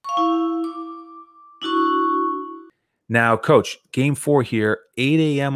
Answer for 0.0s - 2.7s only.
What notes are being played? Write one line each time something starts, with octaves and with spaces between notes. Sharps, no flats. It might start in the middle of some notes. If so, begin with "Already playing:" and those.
F5 C#6
E4
D6
D4 E4 F#4 C#6